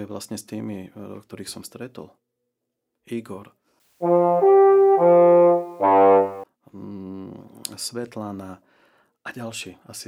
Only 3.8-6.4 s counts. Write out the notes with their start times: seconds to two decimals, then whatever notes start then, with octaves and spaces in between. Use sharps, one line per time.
4.02 F3
4.41 G4
4.97 F3
5.80 G2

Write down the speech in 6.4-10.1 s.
mm, Svetlana a ďalší, asi